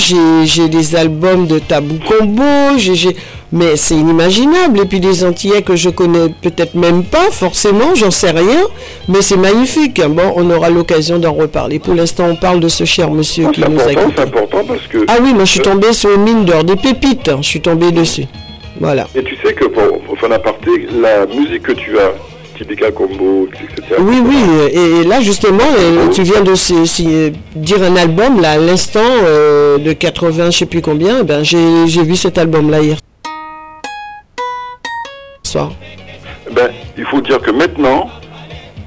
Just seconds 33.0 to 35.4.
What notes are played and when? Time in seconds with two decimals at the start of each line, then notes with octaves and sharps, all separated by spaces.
33.25 D#4
33.84 G#5
34.38 B4
34.85 A#5
35.05 C#5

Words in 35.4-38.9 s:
soir. Ben, il faut dire que maintenant,